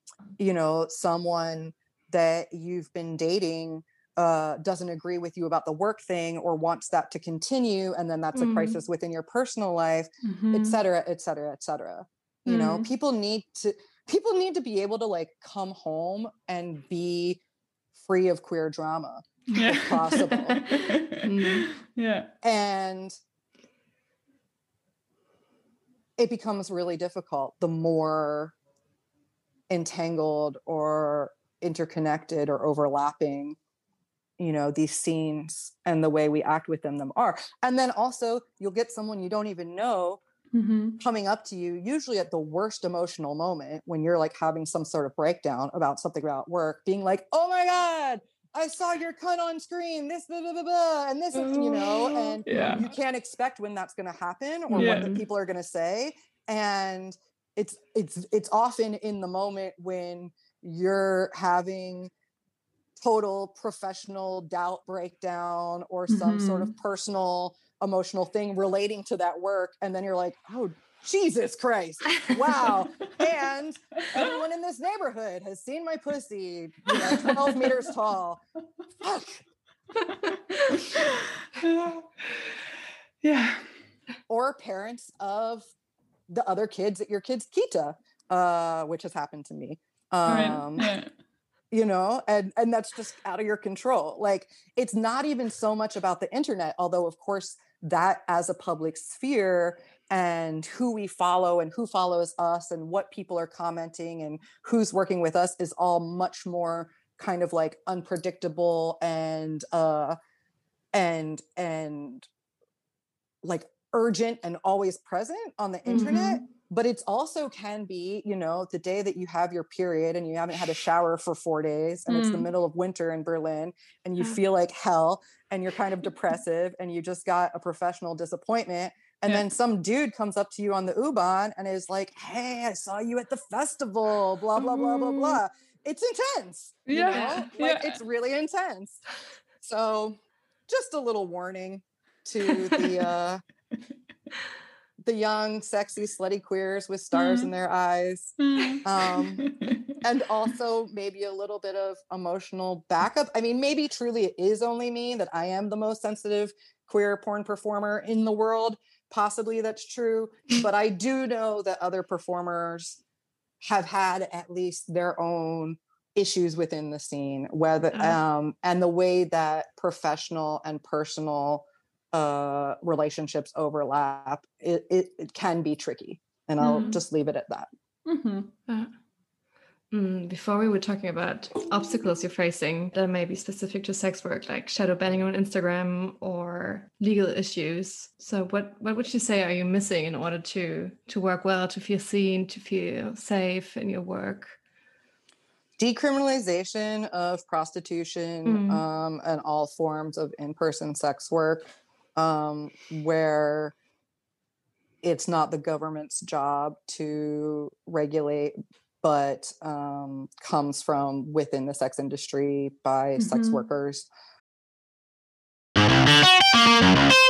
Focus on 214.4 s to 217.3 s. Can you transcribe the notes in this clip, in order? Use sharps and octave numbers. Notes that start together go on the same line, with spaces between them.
G#2
C2
D3
F#4
G5
A#3
A#3
F#2
C#2
C5